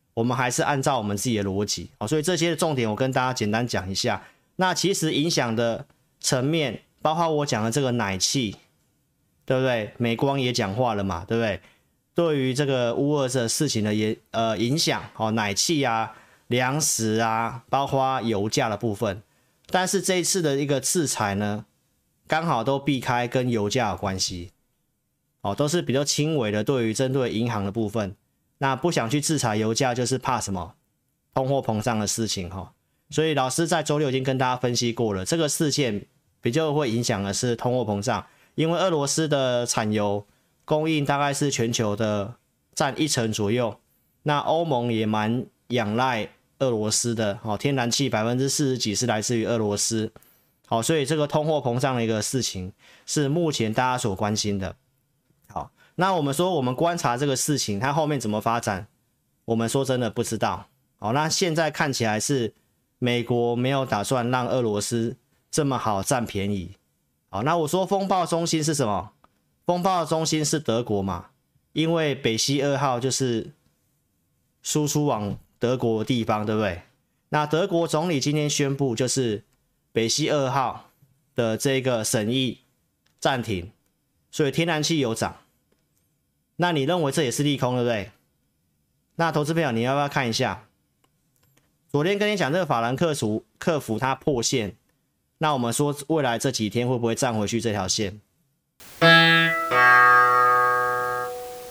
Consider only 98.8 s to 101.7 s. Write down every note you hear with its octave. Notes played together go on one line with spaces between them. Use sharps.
E3
B2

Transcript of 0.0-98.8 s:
我们还是按照我们自己的逻辑，好，所以这些的重点我跟大家简单讲一下。那其实影响的层面，包括我讲的这个奶气，对不对？美光也讲话了嘛，对不对？对于这个乌尔的事情的影呃影响哦，奶气啊、粮食啊，包括油价的部分，但是这一次的一个制裁呢，刚好都避开跟油价有关系，哦，都是比较轻微的。对于针对银行的部分，那不想去制裁油价，就是怕什么通货膨胀的事情哈、哦。所以老师在周六已经跟大家分析过了，这个事件比较会影响的是通货膨胀，因为俄罗斯的产油。供应大概是全球的占一成左右，那欧盟也蛮仰赖俄罗斯的，好，天然气百分之四十几是来自于俄罗斯，好，所以这个通货膨胀的一个事情是目前大家所关心的。那我们说我们观察这个事情，它后面怎么发展，我们说真的不知道。好，那现在看起来是美国没有打算让俄罗斯这么好占便宜。好，那我说风暴中心是什么？风暴中心是德国嘛？因为北溪二号就是输出往德国地方，对不对？那德国总理今天宣布，就是北溪二号的这个审议暂停，所以天然气有涨。那你认为这也是利空，对不对？那投资朋友，你要不要看一下？昨天跟你讲这个法兰克福克服它破线，那我们说未来这几天会不会站回去这条线？